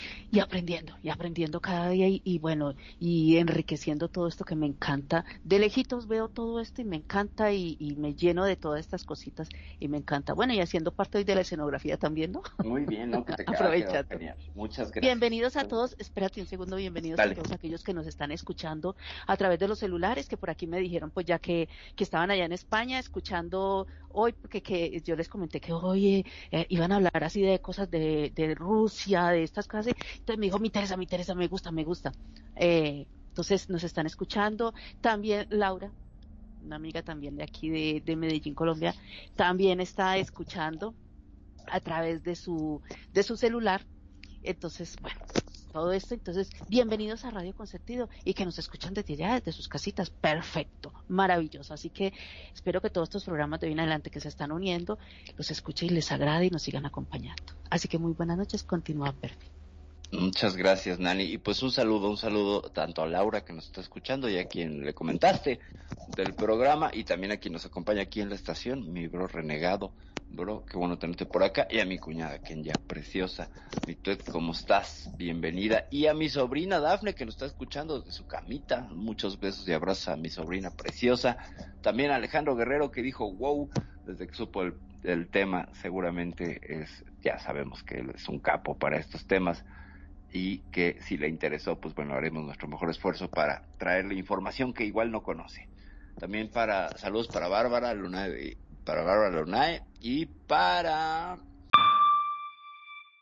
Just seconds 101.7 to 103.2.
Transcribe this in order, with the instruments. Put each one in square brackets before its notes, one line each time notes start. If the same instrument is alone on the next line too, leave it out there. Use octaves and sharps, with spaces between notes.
[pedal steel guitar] D6